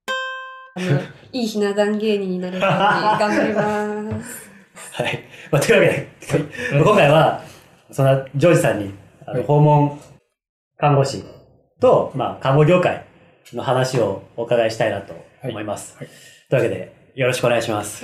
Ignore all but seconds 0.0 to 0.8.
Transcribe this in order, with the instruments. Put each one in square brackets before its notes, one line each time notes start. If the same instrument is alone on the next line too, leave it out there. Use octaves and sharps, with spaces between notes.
[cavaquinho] C5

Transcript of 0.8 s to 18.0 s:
あの、いいひな壇芸人になれるように頑張ります。はい。まあ、というわけで、今回は、そんなジョージさんに、あのはい訪問看護師と、まあ、看護業界の話をお伺いしたいなと思います。はいというわけで、よろしくお願いします。